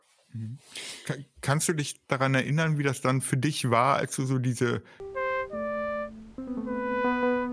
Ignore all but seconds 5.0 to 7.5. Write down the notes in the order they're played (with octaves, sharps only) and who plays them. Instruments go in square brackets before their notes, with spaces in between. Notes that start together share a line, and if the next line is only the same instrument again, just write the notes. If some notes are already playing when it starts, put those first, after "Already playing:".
Already playing: [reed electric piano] G4
[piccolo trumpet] C5
[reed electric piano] A3 [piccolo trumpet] D5
[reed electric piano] C4
B3
A3
[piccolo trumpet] B4
[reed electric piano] B3
B3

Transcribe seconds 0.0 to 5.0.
Mhm. Kannst du dich daran erinnern, wie das dann für dich war, als du so diese